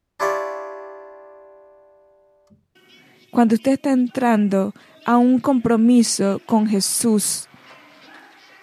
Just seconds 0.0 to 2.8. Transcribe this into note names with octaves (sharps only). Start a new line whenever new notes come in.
D4 E4 F4 G4 C#5 D5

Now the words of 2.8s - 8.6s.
cuando usted está entrando a un compromiso con Jesús.